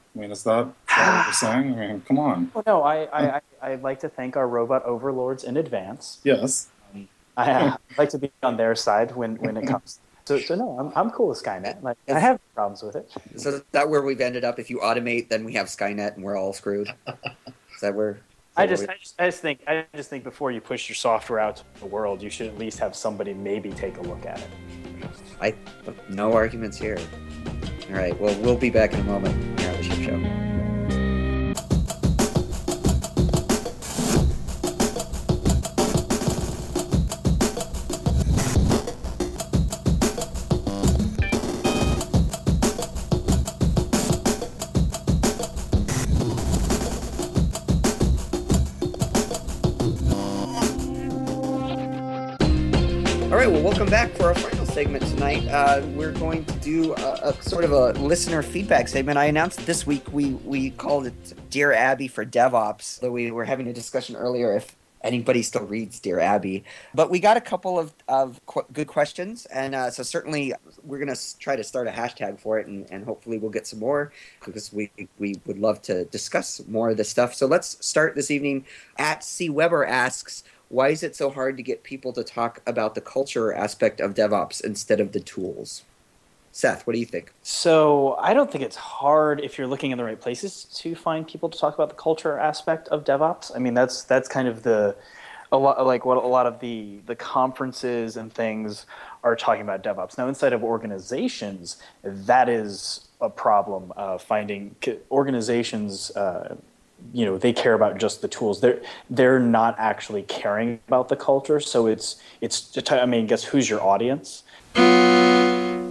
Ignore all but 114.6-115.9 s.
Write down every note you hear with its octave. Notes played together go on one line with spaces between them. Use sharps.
F#3 B3 F4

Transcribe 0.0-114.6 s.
I mean, is that, is that what you're saying? I mean, come on. Well, no, I, I, I, I'd like to thank our robot overlords in advance. Yes. I, uh, like to be on their side when, when it comes. So, so no, I'm, I'm cool with Skynet. Like, I have problems with it. so is that where we've ended up. If you automate, then we have Skynet and we're all screwed. Is that where? is I just, where I just, I just think, I just think before you push your software out to the world, you should at least have somebody maybe take a look at it. I no arguments here. All right. Well, we'll be back in a moment here on the ship show. Tonight. Uh, we're going to do a, a sort of a listener feedback segment. I announced this week we we called it Dear Abby for DevOps. Though we were having a discussion earlier if anybody still reads Dear Abby, but we got a couple of, of qu- good questions, and uh, so certainly we're going to try to start a hashtag for it, and, and hopefully we'll get some more because we we would love to discuss more of this stuff. So let's start this evening. At C Weber asks why is it so hard to get people to talk about the culture aspect of DevOps instead of the tools? Seth, what do you think? So I don't think it's hard if you're looking in the right places to find people to talk about the culture aspect of DevOps. I mean, that's that's kind of the a lot like what a lot of the the conferences and things are talking about DevOps. Now, inside of organizations, that is a problem. Uh, finding organizations. Uh, you know they care about just the tools. They're they're not actually caring about the culture. So it's it's i mean guess who's your audience?